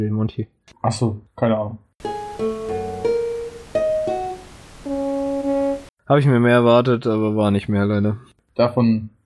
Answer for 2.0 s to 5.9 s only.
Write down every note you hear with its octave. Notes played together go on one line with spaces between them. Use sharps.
G#4
A3
F#2
A#4
D#5
F#4
C#4
C#4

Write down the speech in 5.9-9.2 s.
Habe ich mir mehr erwartet, aber war nicht mehr leider. Davon